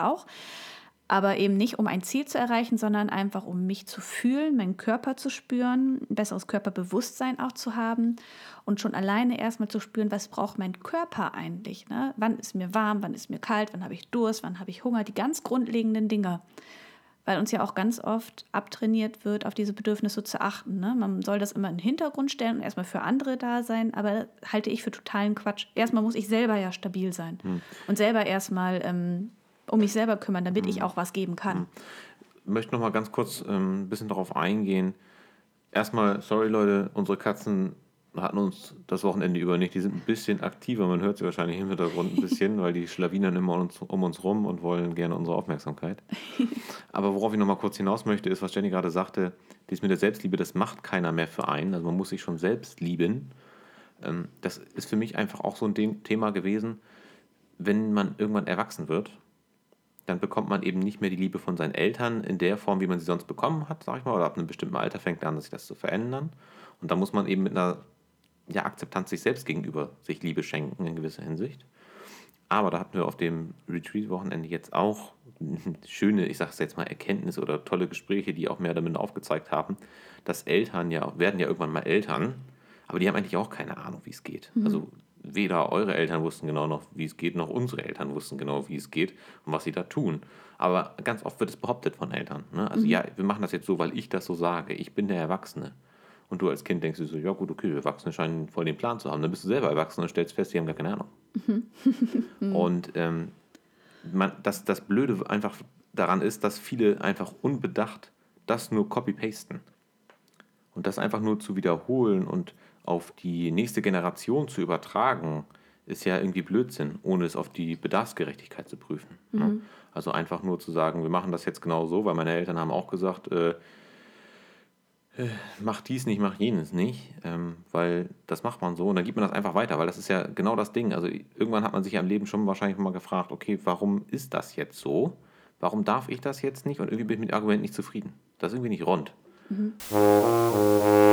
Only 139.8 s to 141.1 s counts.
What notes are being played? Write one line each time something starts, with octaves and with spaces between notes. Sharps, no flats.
G#2
A#2
G#2
G#2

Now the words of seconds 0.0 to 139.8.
auch aber eben nicht um ein Ziel zu erreichen, sondern einfach um mich zu fühlen, meinen Körper zu spüren, ein besseres Körperbewusstsein auch zu haben und schon alleine erstmal zu spüren, was braucht mein Körper eigentlich? Ne? Wann ist mir warm, wann ist mir kalt, wann habe ich Durst, wann habe ich Hunger, die ganz grundlegenden Dinge. weil uns ja auch ganz oft abtrainiert wird, auf diese Bedürfnisse zu achten. Ne? Man soll das immer in den Hintergrund stellen und erstmal für andere da sein, aber halte ich für totalen Quatsch. Erstmal muss ich selber ja stabil sein hm. und selber erstmal ähm, um mich selber kümmern, damit hm. ich auch was geben kann. Ich möchte noch mal ganz kurz ähm, ein bisschen darauf eingehen. Erstmal, sorry Leute, unsere Katzen hatten uns das Wochenende über nicht. Die sind ein bisschen aktiver, man hört sie wahrscheinlich im Hintergrund ein bisschen, weil die schlawinern immer um uns, um uns rum und wollen gerne unsere Aufmerksamkeit. Aber worauf ich noch mal kurz hinaus möchte, ist, was Jenny gerade sagte, dies mit der Selbstliebe, das macht keiner mehr für einen. Also man muss sich schon selbst lieben. Ähm, das ist für mich einfach auch so ein Thema gewesen, wenn man irgendwann erwachsen wird, dann bekommt man eben nicht mehr die Liebe von seinen Eltern in der Form, wie man sie sonst bekommen hat, sag ich mal, oder ab einem bestimmten Alter fängt an, sich das zu verändern. Und da muss man eben mit einer ja, Akzeptanz sich selbst gegenüber sich Liebe schenken in gewisser Hinsicht. Aber da hatten wir auf dem Retreat-Wochenende jetzt auch schöne, ich sage es jetzt mal, Erkenntnisse oder tolle Gespräche, die auch mehr damit aufgezeigt haben, dass Eltern ja, werden ja irgendwann mal Eltern, aber die haben eigentlich auch keine Ahnung, wie es geht. Mhm. Also weder eure Eltern wussten genau noch, wie es geht, noch unsere Eltern wussten genau, wie es geht und was sie da tun. Aber ganz oft wird es behauptet von Eltern. Ne? Also mhm. ja, wir machen das jetzt so, weil ich das so sage. Ich bin der Erwachsene. Und du als Kind denkst dir so, ja gut, okay, Erwachsene scheinen voll den Plan zu haben. Dann bist du selber erwachsen und stellst fest, die haben gar keine Ahnung. Mhm. und ähm, man, das, das Blöde einfach daran ist, dass viele einfach unbedacht das nur copy-pasten. Und das einfach nur zu wiederholen und auf die nächste Generation zu übertragen, ist ja irgendwie Blödsinn, ohne es auf die Bedarfsgerechtigkeit zu prüfen. Ne? Mhm. Also einfach nur zu sagen, wir machen das jetzt genau so, weil meine Eltern haben auch gesagt, äh, äh, mach dies nicht, mach jenes nicht, ähm, weil das macht man so und dann gibt man das einfach weiter, weil das ist ja genau das Ding. Also irgendwann hat man sich ja im Leben schon wahrscheinlich mal gefragt, okay, warum ist das jetzt so? Warum darf ich das jetzt nicht? Und irgendwie bin ich mit dem Argument nicht zufrieden. Das ist irgendwie nicht rund. Mhm.